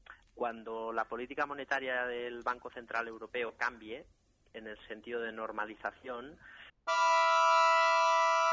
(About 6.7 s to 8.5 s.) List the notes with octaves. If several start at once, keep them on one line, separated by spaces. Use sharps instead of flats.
E5 B5 D6 E6 F6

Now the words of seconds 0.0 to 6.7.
cuando la política monetaria del Banco Central Europeo cambie, en el sentido de normalización,